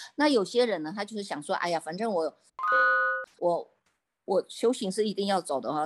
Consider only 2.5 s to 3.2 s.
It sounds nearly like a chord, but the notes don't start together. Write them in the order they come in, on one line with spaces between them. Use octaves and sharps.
C6 D#6 F#6 C5